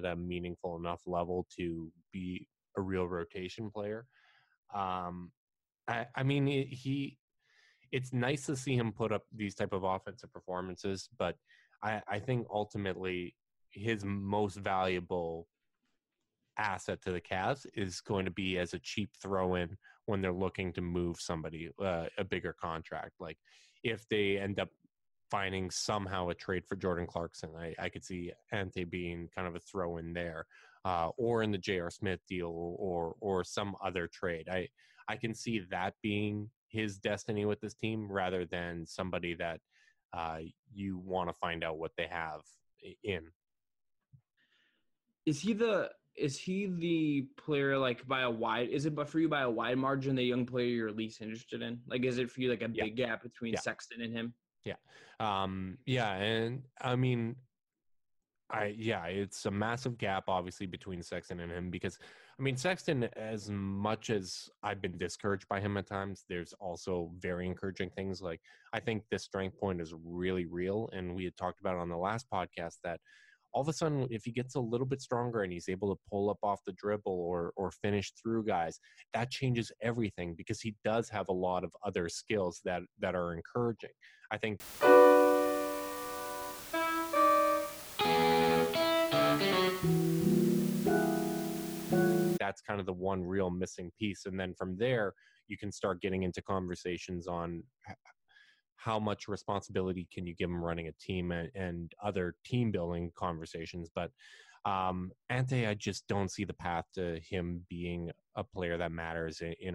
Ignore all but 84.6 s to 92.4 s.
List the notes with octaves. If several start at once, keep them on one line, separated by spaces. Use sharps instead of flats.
D4 F#4 B4 D5
E4
D#4 D5
B3 G#4
E4
D3 E5
G3
F#4 C#5
E3 F#4
F3 G3 A#3
E4 G4 G#4 F5 F#5
E3 G3 A3 F4 C#5 F#5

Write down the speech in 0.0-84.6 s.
a meaningful enough level to be a real rotation player. Um, I, I mean, he. It's nice to see him put up these type of offensive performances, but I, I think ultimately his most valuable asset to the Cavs is going to be as a cheap throw in when they're looking to move somebody uh, a bigger contract. Like if they end up finding somehow a trade for Jordan Clarkson, I, I could see Ante being kind of a throw in there, uh, or in the J.R. Smith deal, or or some other trade. I I can see that being his destiny with this team rather than somebody that uh, you want to find out what they have in. Is he the is he the player like by a wide is it but for you by a wide margin the young player you're least interested in like is it for you like a yeah. big gap between yeah. sexton and him yeah. Um yeah and i mean i yeah it's a massive gap obviously between sexton and him because i mean sexton as much as i've been discouraged by him at times there's also very encouraging things. Like i think this strength point is really real and we had talked about on the last podcast that all of a sudden, if he gets a little bit stronger and he's able to pull up off the dribble or or finish through guys, that changes everything because he does have a lot of other skills that that are encouraging. I think